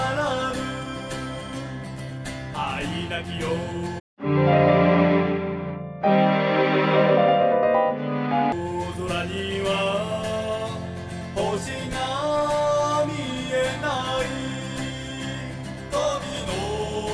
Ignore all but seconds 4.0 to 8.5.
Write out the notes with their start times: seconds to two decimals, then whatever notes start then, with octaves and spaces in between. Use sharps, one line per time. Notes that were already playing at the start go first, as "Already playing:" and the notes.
4.23 F2 D3 G3
4.37 C5
4.47 F5
4.53 C5 D#5
4.68 D5 F5
6.03 D#3 G3 C4 D#5 G5
6.94 C5 D#5
7.06 B4 D5
7.17 D5 F5
7.28 D5 F5
7.40 C5 D#5
7.51 B4 D5
7.63 C5 D#5
7.74 G5 B5
7.85 D3 G#3 B3
8.31 F5 G#5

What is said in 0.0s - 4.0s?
らぬ愛なき夜